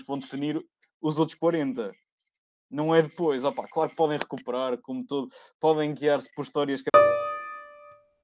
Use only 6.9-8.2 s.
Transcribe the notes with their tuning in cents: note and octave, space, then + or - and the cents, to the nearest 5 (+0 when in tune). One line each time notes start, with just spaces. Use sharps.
D5 +0 D#6 +0